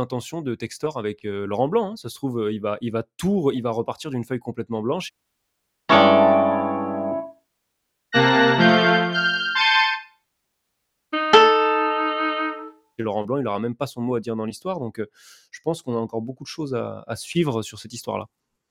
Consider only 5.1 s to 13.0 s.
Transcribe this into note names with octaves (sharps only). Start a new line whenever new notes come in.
G2 G#3 C#4 E4 A4 C#5 D5 A#5
C3 A#3 A5 F#6 A#6
F3 A3 F5 G6
F6 G6
A5 C6 G6 A6 C#7 D#7
D#4
A4